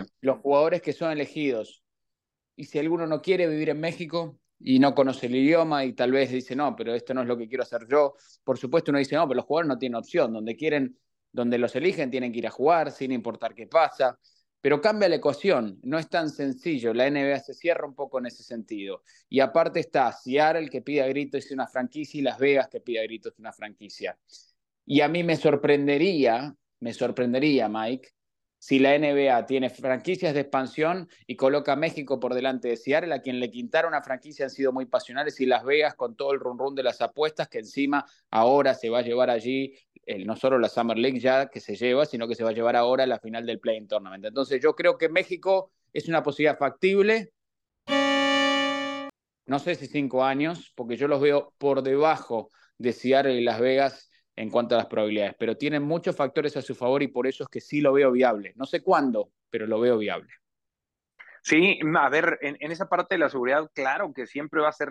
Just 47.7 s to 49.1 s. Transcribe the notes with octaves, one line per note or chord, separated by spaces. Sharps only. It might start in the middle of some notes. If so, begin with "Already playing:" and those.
C#4 D5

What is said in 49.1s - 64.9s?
no sé si cinco años, porque yo los veo por debajo de Seattle y Las Vegas en cuanto a las probabilidades, pero tienen muchos factores a su favor y por eso es que sí lo veo viable. No sé cuándo, pero lo veo viable. Sí, a ver, en, esa parte de la seguridad, claro que siempre va a ser